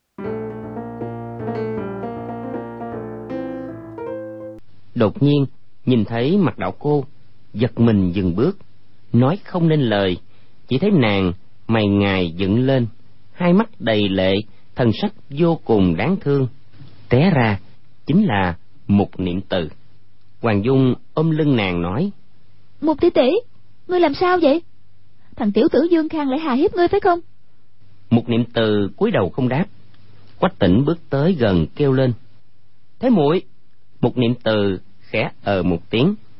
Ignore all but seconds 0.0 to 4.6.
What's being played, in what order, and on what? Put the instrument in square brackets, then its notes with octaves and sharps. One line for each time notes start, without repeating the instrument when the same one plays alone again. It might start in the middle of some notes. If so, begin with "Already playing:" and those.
[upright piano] G3
A#1 A3
A3
A#1
A#3
A#2 A#3
A#1 A3
A#3
A3
A#1 G3
A#3
A#1
A#3
C4
A#2 A#3
A#3
A#1 A3
E3 C4
A2 E4
A#4
A2 C5
C5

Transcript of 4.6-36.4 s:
Đột nhiên, nhìn thấy mặt đạo cô, giật mình dừng bước, nói không nên lời, chỉ thấy nàng mày ngài dựng lên, hai mắt đầy lệ thần sắc vô cùng đáng thương té ra chính là một niệm từ. Hoàng dung ôm lưng nàng nói một tỷ tỷ ngươi làm sao vậy? Thằng tiểu tử dương khang lại hà hiếp ngươi phải không? Một niệm từ cúi đầu không đáp. Quách tỉnh bước tới gần kêu lên thế muội. Một niệm từ khẽ ờ một tiếng.